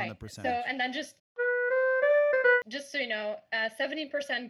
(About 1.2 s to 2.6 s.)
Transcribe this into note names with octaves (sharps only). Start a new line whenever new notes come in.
B4
C5
D5
C5
B4